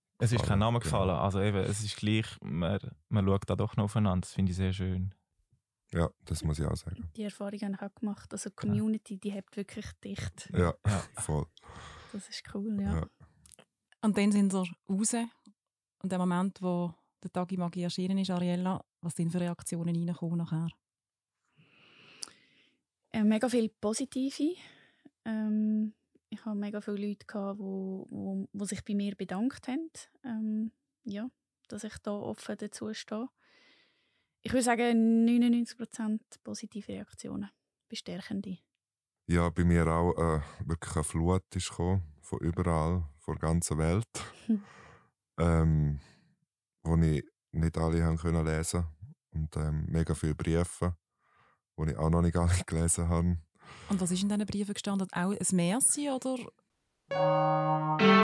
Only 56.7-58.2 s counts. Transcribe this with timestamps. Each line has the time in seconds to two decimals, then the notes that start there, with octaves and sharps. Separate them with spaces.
57.11 D#3 C#5 F#5
58.00 G3 A3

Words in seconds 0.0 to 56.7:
Es ist kein Name gefallen. Genau. Also eben, es ist gleich, man, man schaut da doch noch aufeinander. Das finde ich sehr schön. Ja, das muss ich auch sagen. Die Erfahrung habe ich auch gemacht. Also die Community, die hebt wirklich dicht. Ja, ja. voll. Das ist cool, ja. ja. Und dann sind wir raus. Und der Moment, wo der Tagi Magie erschienen ist, Ariella, was sind für Reaktionen reingekommen nachher? Äh, mega viele positive. Ähm, ich hatte mega viele Leute, die wo, wo, wo sich bei mir bedankt haben. Ähm, ja, dass ich da offen dazu stehe. Ich würde sagen, 99% positive Reaktionen, bestärkende. Ja, bei mir auch äh, wirklich eine Flut ist gekommen, von überall, von der ganzen Welt, ähm, wo ich nicht alle haben können lesen und ähm, mega viele Briefe, die ich auch noch nicht alle gelesen habe. Und was ist in diesen Briefen gestanden? Auch ein Merci oder?